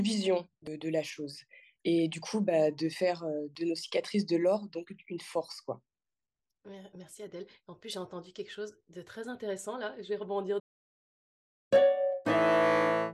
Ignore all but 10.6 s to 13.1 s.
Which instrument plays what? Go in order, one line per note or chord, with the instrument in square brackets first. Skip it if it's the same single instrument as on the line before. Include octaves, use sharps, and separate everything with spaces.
[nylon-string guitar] C#5 D5 F#5
[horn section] A2 E3 [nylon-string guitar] D#4 D5 E5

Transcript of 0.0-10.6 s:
vision de la chose et du coup bah, de faire euh, de nos cicatrices de l'or donc une force quoi. Merci Adèle. En plus, j'ai entendu quelque chose de très intéressant là, je vais rebondir